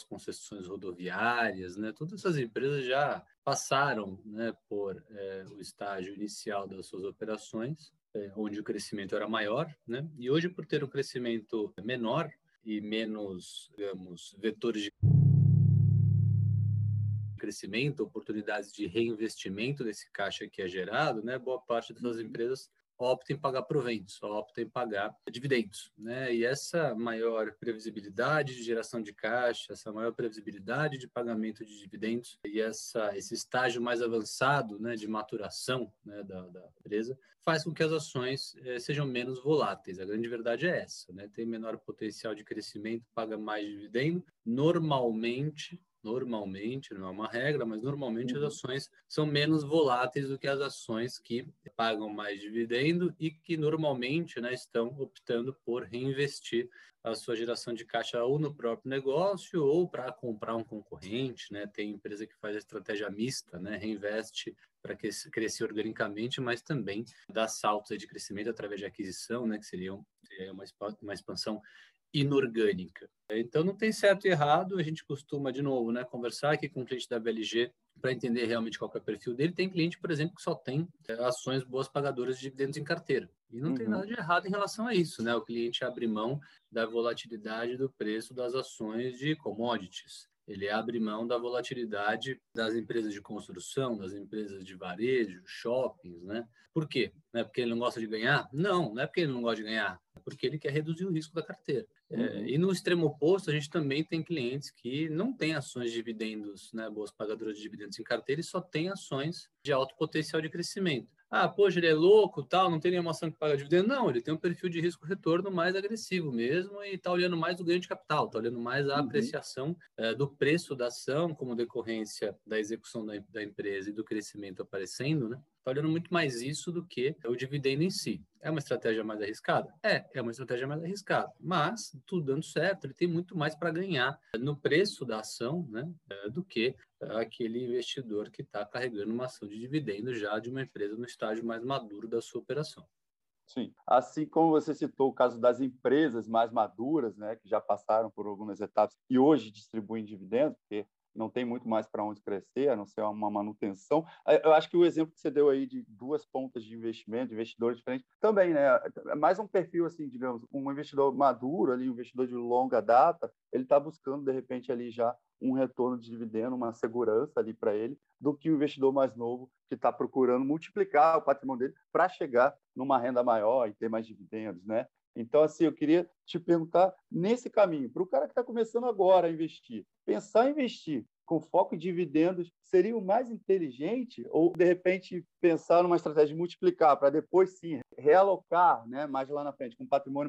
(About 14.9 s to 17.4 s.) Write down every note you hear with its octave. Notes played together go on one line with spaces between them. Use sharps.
G#2 C#3 E3